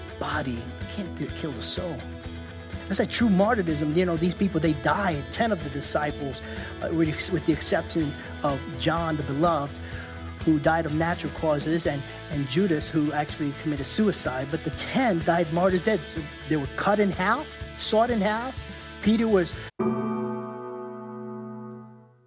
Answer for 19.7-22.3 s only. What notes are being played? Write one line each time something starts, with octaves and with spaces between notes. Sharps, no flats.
B2 A3 D6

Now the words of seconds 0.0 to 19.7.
body. You can't kill the soul. That's a true martyrdom. You know, these people, they died. Ten of the disciples, uh, with the exception of John the Beloved, who died of natural causes, and, and Judas, who actually committed suicide. But the 10 died martyr deaths. So they were cut in half, sawed in half. Peter was